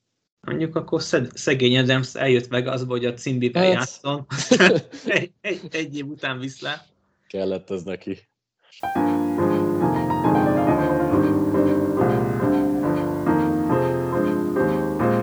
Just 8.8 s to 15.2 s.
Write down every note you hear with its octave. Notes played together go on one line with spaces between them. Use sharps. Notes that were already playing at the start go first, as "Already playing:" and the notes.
G5
G2 F3 A#3 G#5
G#1 G2 F3 G#3
F2 C3 D#3 A#3 G#5
A#5
A#5
G1 F2 C3 D#3 G#3 G#5
G5
D5
F5
D#2 D3 F3 D#5
C5
C5
F4
G#1 G2 D#3 G3 C4
G1 G2 D#3 G3 C4
C2 A#2 F3 G#3 C4 G4
D2 D3 G3 C4
G1 G2 F3
F2 D#3 A#3
F2 C3 F3 C4 G#4
G2 F3 G#3 C4
D#2 D#3 G#3 C4 G4
A#2 G#3 C4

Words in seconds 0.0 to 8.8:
Mondjuk akkor szegény Adams eljött Vegasba, hogy a cimbiben hát... játszon. egy, egy, egy év után viszlá. Kellett ez neki.